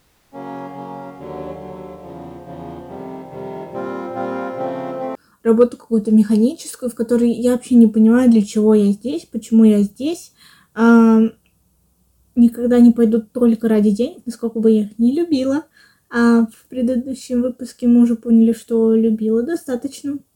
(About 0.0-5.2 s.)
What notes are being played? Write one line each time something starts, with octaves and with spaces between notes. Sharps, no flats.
C#3 F#3 A#3 C#4
C#3 F#3 A#3 C#4
D#2 D3 F#3
D#2 D3 F#3
E2 C#3 F3
E2 C#3 F3
F2 C3 D#3 G3
F2 C3 D#3 G3
A#2 G3 C4 F4
A#2 G3 C4 F4
C#3 F3 A3 C4
A3 C4